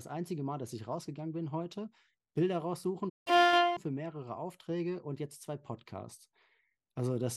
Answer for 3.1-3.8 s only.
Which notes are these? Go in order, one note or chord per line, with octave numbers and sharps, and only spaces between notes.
F4